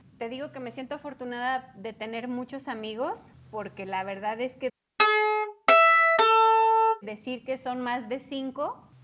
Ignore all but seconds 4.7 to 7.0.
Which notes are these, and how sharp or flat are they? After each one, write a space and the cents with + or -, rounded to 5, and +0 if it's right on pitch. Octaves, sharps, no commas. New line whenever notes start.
G#4 +45
E5 +5
A4 +25